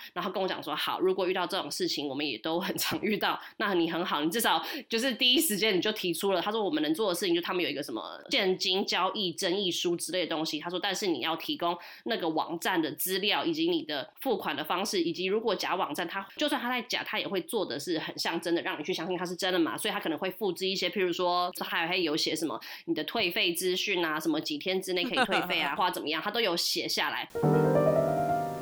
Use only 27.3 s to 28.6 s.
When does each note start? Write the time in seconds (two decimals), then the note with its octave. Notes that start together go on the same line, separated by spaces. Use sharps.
27.35 A#4
27.42 D#3 G3 B3 D4 A4
27.53 A#4
27.64 C5
27.75 D5
27.86 D#5
27.96 E5
28.07 F5
28.17 F5
28.29 F5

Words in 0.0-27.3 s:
然后跟我讲说，好，如果遇到这种事情，我们也都很常遇到，那你很好，你至少就是第一时间你就提出了。他说我们能做的事情，就他们有一个什么现金交易争议书之类的东西。他说，但是你要提供那个网站的资料，以及你的付款的方式，以及如果假网站，他就算他在假，他也会做的是很像真的，让你去相信他是真的嘛。所以他可能会复制一些，譬如说，还还有写什么你的退费资讯啊，什么几天之内可以退费啊，或者怎么样，他都有写下来。